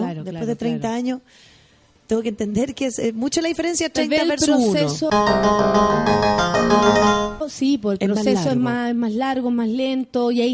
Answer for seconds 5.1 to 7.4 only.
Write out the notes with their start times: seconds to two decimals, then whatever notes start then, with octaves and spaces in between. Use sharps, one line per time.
5.12 G#3 G#5
5.27 C2 A#5
5.43 G#3
5.59 C2
5.75 G#3
5.90 D#2
6.07 G#2 G#5
6.23 G#2 G#5
6.38 F3 F5
6.54 A#1 D#5
6.70 G#3 G#5
6.83 G#2 F5
6.96 D#5
7.02 G#3 F5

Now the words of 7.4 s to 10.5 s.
uno. sí, pues el Es más proceso es más, es más largo, más lento, y ahí